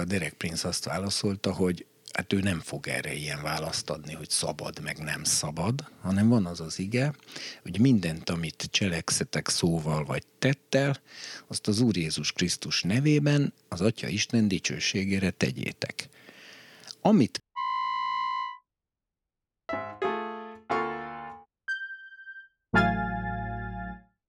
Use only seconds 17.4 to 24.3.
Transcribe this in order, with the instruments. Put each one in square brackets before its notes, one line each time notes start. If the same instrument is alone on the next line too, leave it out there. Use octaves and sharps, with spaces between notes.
[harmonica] B5 C6
[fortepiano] G#2 E5
A3 F4 G#4
D2 A#3 F4 A4 F5 C#6
[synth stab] G6
A1 A2 F#3 F5 G#5 A6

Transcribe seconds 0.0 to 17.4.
a Derek Prince azt válaszolta, hogy hát ő nem fog erre ilyen választ adni, hogy szabad, meg nem szabad, hanem van az az ige, hogy mindent, amit cselekszetek szóval vagy tettel, azt az Úr Jézus Krisztus nevében az Atya Isten dicsőségére tegyétek. Amit